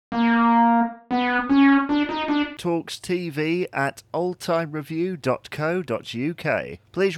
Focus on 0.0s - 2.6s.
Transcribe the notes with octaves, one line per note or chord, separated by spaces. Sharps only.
A#3
B3
C#4
D4
D#4
D4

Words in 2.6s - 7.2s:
Talks TV at oldtimereview.co.uk. Please